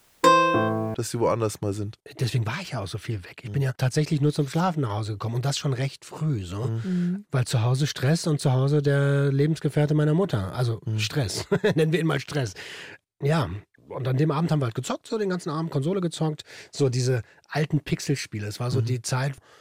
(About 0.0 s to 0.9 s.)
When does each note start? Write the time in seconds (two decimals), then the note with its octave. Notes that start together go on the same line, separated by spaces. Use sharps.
0.23 E3 C5
0.54 A2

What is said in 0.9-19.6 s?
dass sie woanders mal sind. deswegen war ich ja auch so viel weg. Ich bin ja tatsächlich nur zum Schlafen nach Hause gekommen und das schon recht früh, so. Mhm. Weil zu Hause Stress und zu Hause der Lebensgefährte meiner Mutter. Also Mhm. Stress. Nennen wir ihn mal Stress. Ja. Und an dem Abend haben wir halt gezockt, so den ganzen Abend Konsole gezockt. So diese alten Pixelspiele. Es war so die Zeit,